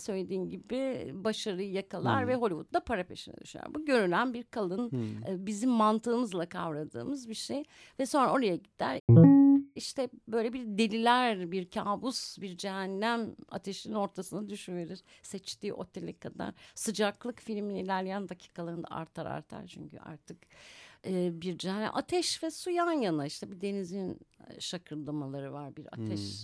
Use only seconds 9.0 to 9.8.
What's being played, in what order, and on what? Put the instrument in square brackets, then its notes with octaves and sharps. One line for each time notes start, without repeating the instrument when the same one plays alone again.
[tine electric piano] A#2
E3
C#4